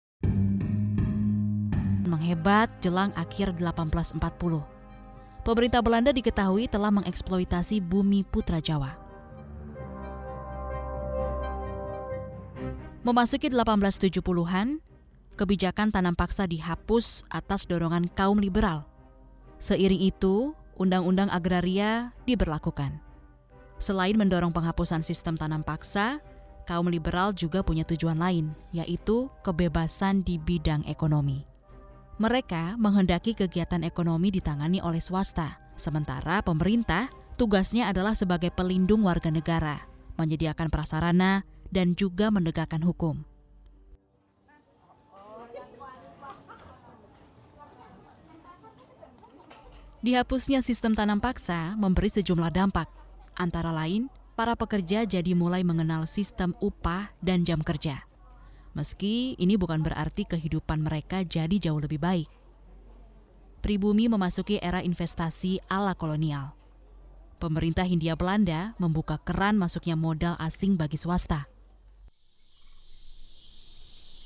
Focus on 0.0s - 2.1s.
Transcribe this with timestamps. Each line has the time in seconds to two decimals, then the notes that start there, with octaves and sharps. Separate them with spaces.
0.23 G2
0.61 G#2
0.98 G#2
1.72 G2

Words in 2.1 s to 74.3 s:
menghebat jelang akhir 1840. Pemerintah Belanda diketahui telah mengeksploitasi bumi putra Jawa. Memasuki 1870-an, kebijakan tanam paksa dihapus atas dorongan kaum liberal. Seiring itu, undang-undang agraria diberlakukan. Selain mendorong penghapusan sistem tanam paksa, kaum liberal juga punya tujuan lain, yaitu kebebasan di bidang ekonomi. Mereka menghendaki kegiatan ekonomi ditangani oleh swasta, sementara pemerintah tugasnya adalah sebagai pelindung warga negara, menyediakan prasarana, dan juga menegakkan hukum. Dihapusnya sistem tanam paksa memberi sejumlah dampak, antara lain para pekerja jadi mulai mengenal sistem upah dan jam kerja. Meski ini bukan berarti kehidupan mereka jadi jauh lebih baik. Pribumi memasuki era investasi ala kolonial. Pemerintah Hindia Belanda membuka keran masuknya modal asing bagi swasta.